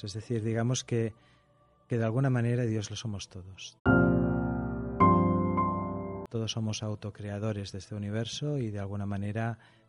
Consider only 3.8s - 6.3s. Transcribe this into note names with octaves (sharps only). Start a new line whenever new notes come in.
C2 A#2 F3 F6
G2 F3 C4 C6
C6